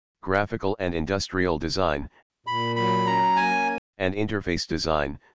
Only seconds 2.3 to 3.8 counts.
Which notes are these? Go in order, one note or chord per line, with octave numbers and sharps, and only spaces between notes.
A#2 B5
F#3 B5
C#4 A#5
A#3 G#5